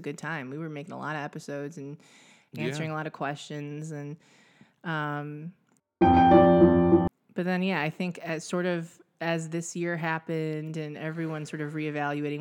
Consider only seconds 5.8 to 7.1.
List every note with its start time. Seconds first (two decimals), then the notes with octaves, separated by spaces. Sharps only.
6.01 F2 F3 G5
6.17 G5
6.30 F2 F3 D5
6.60 F2 F3
6.92 F3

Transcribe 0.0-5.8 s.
good time. We were making a lot of episodes and answering a lot of questions and um